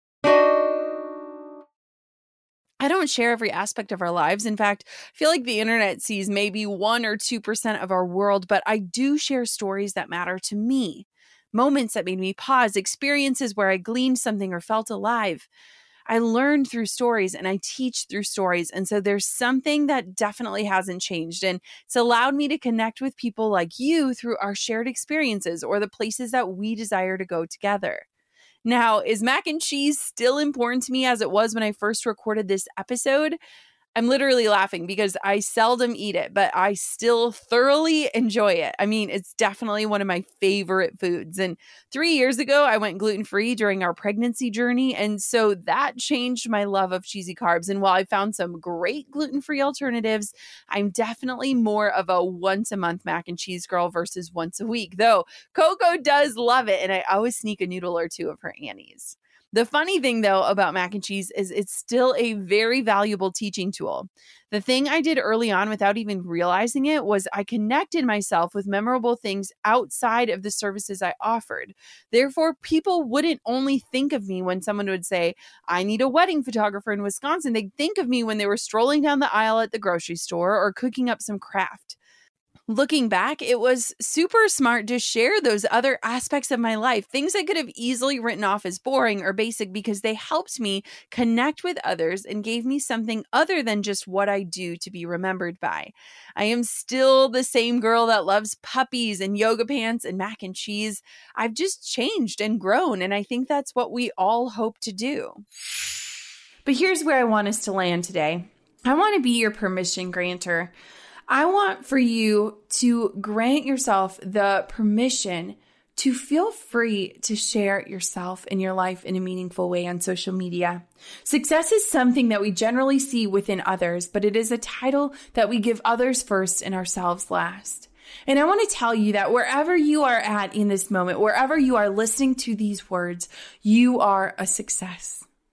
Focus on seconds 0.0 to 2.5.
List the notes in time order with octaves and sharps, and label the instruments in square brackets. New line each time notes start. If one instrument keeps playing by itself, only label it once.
[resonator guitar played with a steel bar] D4 D#4 F#4 D#5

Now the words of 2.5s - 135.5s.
I don't share every aspect of our lives. In fact, I feel like the internet sees maybe 1 or 2% of our world, but I do share stories that matter to me. Moments that made me pause, experiences where I gleaned something or felt alive. I learned through stories and I teach through stories. And so there's something that definitely hasn't changed. And it's allowed me to connect with people like you through our shared experiences or the places that we desire to go together. Now, is mac and cheese still important to me as it was when I first recorded this episode? I'm literally laughing because I seldom eat it, but I still thoroughly enjoy it. I mean, it's definitely one of my favorite foods. And three years ago, I went gluten free during our pregnancy journey. And so that changed my love of cheesy carbs. And while I found some great gluten free alternatives, I'm definitely more of a once a month mac and cheese girl versus once a week. Though Coco does love it. And I always sneak a noodle or two of her Annie's. The funny thing, though, about mac and cheese is it's still a very valuable teaching tool. The thing I did early on without even realizing it was I connected myself with memorable things outside of the services I offered. Therefore, people wouldn't only think of me when someone would say, I need a wedding photographer in Wisconsin. They'd think of me when they were strolling down the aisle at the grocery store or cooking up some Kraft looking back, it was super smart to share those other aspects of my life, things I could have easily written off as boring or basic because they helped me connect with others and gave me something other than just what I do to be remembered by. I am still the same girl that loves puppies and yoga pants and mac and cheese. I've just changed and grown, and I think that's what we all hope to do. But here's where I want us to land today. I want to be your permission granter. I want for you to grant yourself the permission to feel free to share yourself and your life in a meaningful way on social media. Success is something that we generally see within others, but it is a title that we give others first and ourselves last. And I want to tell you that wherever you are at in this moment, wherever you are listening to these words, you are a success.